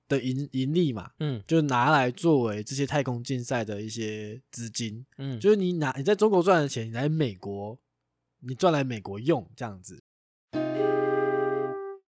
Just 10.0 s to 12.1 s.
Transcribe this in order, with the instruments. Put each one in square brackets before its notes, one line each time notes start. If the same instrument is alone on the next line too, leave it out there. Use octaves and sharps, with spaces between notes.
[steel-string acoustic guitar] C3 D#4 F4
[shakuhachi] G4 [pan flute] G#4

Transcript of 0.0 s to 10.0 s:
的盈盈利嘛，嗯，就拿来作为这些太空竞赛的一些资金，嗯，就是你拿你在中国赚的钱，你来美国，你赚来美国用这样子。